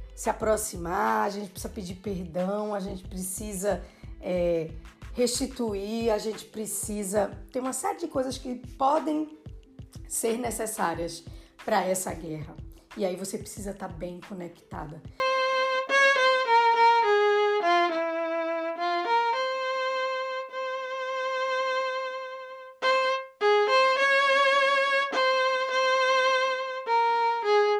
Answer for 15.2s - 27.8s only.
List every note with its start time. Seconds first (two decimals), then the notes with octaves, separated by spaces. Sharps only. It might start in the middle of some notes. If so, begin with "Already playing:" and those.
Already playing: C5
15.90 C#5
16.18 C5
16.47 A#4
16.76 A#4
17.05 G#4
17.63 F4
17.92 E4
18.78 F4
19.07 A#4
19.36 C5
20.51 C5
22.82 C5
23.41 G#4
23.69 C5
23.99 C#5
25.13 C5
25.71 C5
26.87 A#4
27.45 G#4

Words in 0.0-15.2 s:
se aproximar, a gente precisa pedir perdão, a gente precisa é, restituir, a gente precisa. Tem uma série de coisas que podem ser necessárias para essa guerra. E aí você precisa estar tá bem conectada.